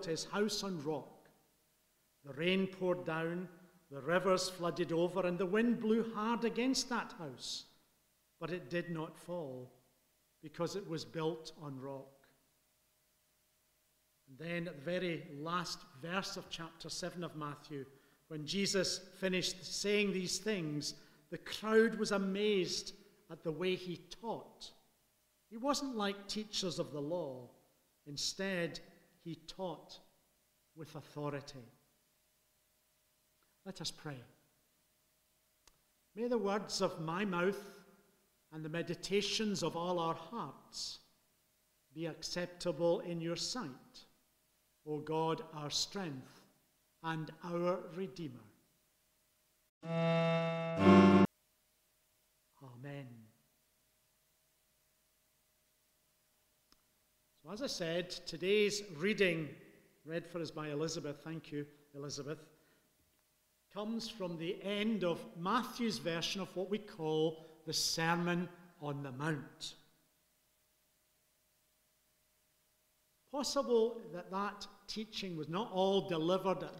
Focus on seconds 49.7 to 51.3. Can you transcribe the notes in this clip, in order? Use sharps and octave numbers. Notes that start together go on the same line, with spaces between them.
E3
G2 F#3 F4